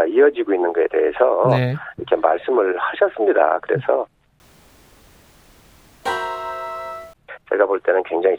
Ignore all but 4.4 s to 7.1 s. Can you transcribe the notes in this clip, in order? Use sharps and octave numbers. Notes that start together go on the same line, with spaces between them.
F#4 A#4 C5 E5 G5 A#5 B5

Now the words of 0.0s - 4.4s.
이어지고 있는 것에 대해서 네. 이렇게 말씀을 하셨습니다. 그래서